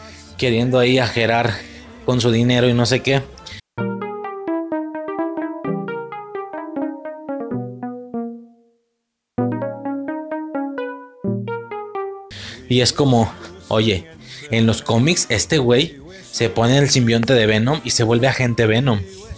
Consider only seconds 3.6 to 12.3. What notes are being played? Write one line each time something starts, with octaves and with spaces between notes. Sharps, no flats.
A#2 G3 A#4
G#4
G4
E4
D#4
D#4
G4
E4
D#4
E4
C#3 E3 G3 G4
A#4
G#4
G4
D#4
E4
C#4
D#4
D#4
C#4
A#3
B2 G3 B3
B3
A#3
A#2 G3 B3
D#4
C#4
C#4
D#4
D#4
C#4
B4
A#2 G3
A#4
G#4
G4